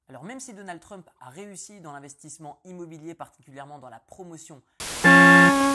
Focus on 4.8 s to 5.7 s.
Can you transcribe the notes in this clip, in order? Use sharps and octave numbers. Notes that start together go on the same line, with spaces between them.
F3 C#4 A5